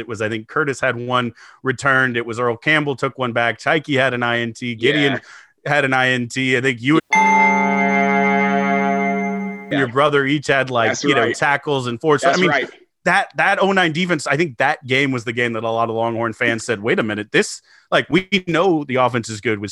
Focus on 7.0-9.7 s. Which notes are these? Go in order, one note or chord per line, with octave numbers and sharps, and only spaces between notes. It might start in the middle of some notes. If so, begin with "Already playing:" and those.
C#3 G3 A5 C7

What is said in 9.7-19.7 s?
and your brother each had like, That's you right. know, tackles and force. I mean, right. that that 09 defense, I think that game was the game that a lot of Longhorn fans said, "Wait a minute, this like we know the offense is good with